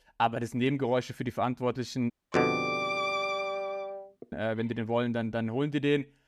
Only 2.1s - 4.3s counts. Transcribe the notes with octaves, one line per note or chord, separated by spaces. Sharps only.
F2 B2 D3 G3 D6